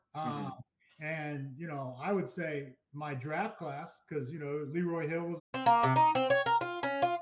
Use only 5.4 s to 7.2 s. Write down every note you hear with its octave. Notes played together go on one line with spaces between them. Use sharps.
C4
A#3
C3
D#4
C4
C#5
A#4
F4
C#4
F4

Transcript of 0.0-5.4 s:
Mm-hmm. And you know, I would say my draft class because you know Leroy Hill was